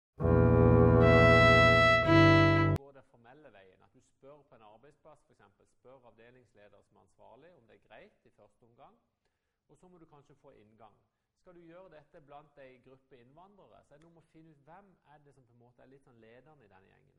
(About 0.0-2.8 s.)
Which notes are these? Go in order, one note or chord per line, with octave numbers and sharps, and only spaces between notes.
A#1 E2
E5
G1 E4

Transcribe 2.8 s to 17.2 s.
gå den formelle veien. At du spør på en arbeidsplass, f.eks. Spør avdelingsleder som er ansvarlig om det er greit i første omgang. Og så må du kanskje få inngang. Skal du gjøre dette blant ei gruppe innvandrere, så er det noe med å finne ut hvem er det som på en måte er litt sånn lederen i denne gjengen.